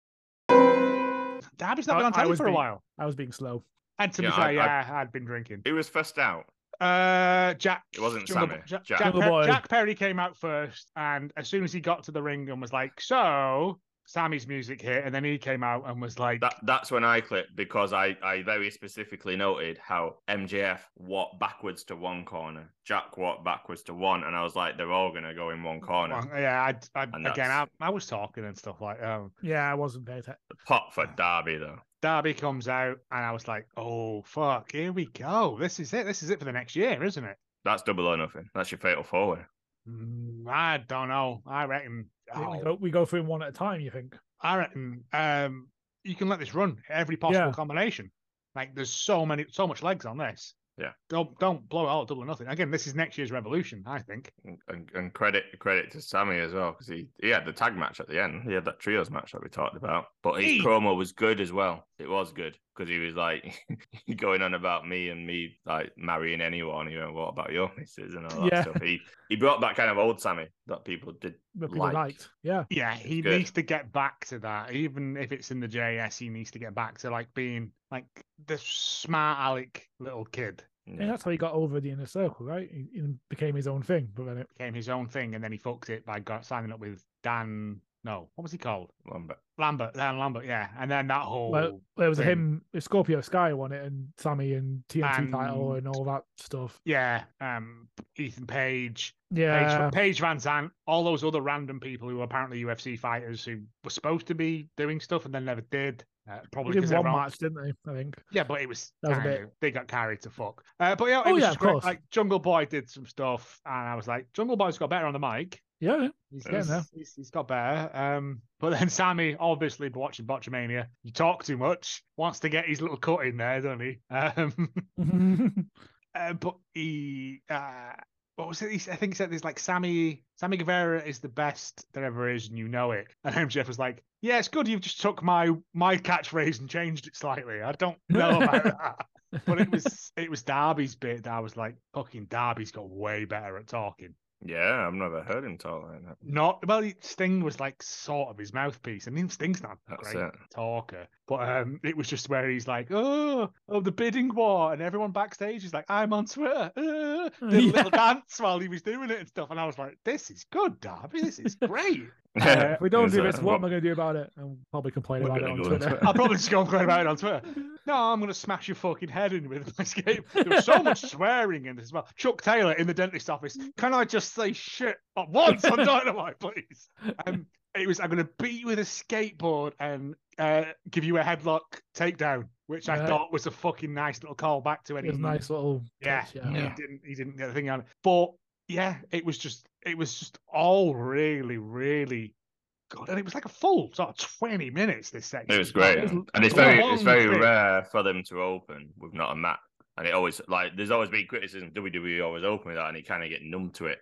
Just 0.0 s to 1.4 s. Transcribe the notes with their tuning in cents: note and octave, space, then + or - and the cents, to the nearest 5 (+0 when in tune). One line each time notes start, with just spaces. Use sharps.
C4 +0 B4 +0